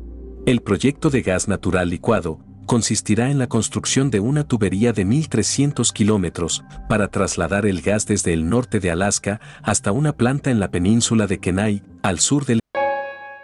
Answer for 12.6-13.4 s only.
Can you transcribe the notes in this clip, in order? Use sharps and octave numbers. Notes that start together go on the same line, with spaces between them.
C#5 G#5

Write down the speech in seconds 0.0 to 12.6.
El proyecto de gas natural licuado consistirá en la construcción de una tubería de 1.300 kilómetros para trasladar el gas desde el norte de Alaska hasta una planta en la península de Kenai, al sur del